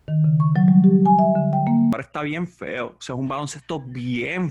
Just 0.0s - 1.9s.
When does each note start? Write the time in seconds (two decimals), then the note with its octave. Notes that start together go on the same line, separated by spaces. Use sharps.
0.08 D#3
0.24 C#3
0.40 C#6
0.56 F#3
0.68 G3
0.84 G4
1.06 G#5
1.19 E5
1.35 D3
1.53 G5
1.67 A#3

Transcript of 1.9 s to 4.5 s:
ahora está bien feo, o sea, es un baloncesto bien